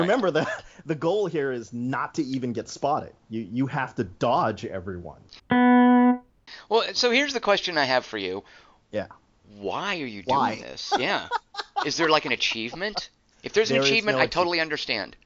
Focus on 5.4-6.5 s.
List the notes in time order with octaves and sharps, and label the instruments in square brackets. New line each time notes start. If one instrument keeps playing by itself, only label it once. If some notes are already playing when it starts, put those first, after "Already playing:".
[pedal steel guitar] B3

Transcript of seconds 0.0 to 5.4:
remember that the goal here is not to even get spotted. You you have to dodge everyone.